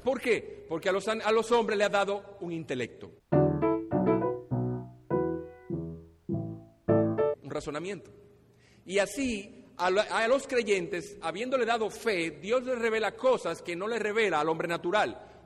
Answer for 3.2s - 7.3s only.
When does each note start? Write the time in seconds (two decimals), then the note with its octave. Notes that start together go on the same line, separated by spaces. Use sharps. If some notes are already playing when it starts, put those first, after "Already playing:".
3.32 E2 D3 F#3 D4 F#4
3.62 E4 A4
3.91 B1 B2 F#3 D4 F#4
4.06 E4 A4
4.21 F#4 B4
4.51 B1 B2 F#3
5.10 E2 E3 F#4 B4
5.70 E2 E3
6.29 A1 A2 E3
6.88 A1 A2 E3 A4 D5
7.18 A4 D5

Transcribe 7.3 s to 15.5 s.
un razonamiento. Y así a, a, los creyentes, habiéndole dado fe, Dios les revela cosas que no le revela al hombre natural